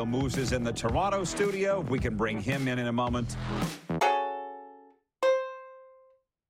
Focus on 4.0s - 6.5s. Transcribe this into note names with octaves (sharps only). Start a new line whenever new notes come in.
C#4 F#4 G#4 A4
C5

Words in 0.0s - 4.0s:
Moose is in the Toronto studio. We can bring him in in a moment.